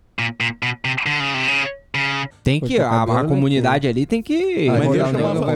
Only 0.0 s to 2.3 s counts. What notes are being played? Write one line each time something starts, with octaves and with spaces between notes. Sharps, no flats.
A#2
A#2
B2
C3
D3
C#3
C3
C#3
C#3